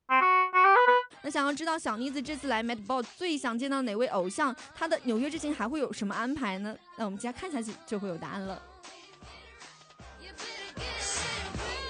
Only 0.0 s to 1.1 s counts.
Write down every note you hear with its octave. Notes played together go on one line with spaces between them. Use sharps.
C4
F#4
F#4
G4
B4
B4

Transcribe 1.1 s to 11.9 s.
那想要知道小妮子这次来 Met Ball 最想见到哪位偶像，她的纽约之行还会有什么安排呢？那我们接下来看下去就会有答案了。